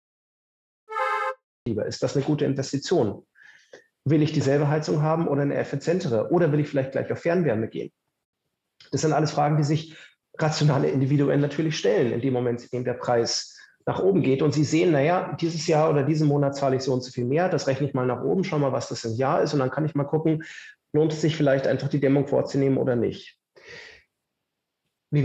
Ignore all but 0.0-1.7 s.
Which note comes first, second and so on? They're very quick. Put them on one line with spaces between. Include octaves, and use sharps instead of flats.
A4 G#4 C5